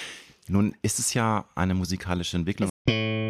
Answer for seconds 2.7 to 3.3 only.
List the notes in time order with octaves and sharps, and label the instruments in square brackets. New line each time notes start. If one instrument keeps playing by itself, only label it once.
[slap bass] A2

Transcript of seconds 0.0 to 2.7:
Nun ist es ja eine musikalische Entwicklung.